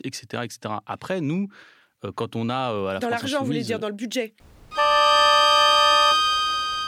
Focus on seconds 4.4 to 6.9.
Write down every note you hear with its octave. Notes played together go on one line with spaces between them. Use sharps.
D5 A5 D#6 G6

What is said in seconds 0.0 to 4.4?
etc., etc. Après, nous, quand on a euh, à la dans l'argent, vous voulez dire dans le budget?